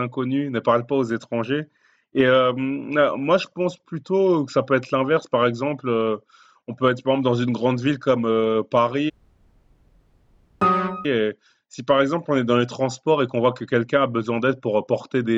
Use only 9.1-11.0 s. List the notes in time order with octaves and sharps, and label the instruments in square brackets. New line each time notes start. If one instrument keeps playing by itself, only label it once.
[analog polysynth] F#3 G3 [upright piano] D#6